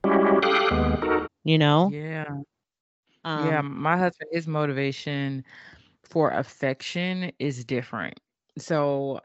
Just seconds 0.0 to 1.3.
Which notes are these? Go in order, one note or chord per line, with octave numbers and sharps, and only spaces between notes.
G3 G#3 C#4 E4 F#4 G4
G4 A4 F5 G5 D#6 F#6
D#2 G#3 B3
D#4 F#4 A4 A#4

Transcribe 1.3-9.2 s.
you know. Yeah. Um, yeah, my husband, his motivation for affection is different. So,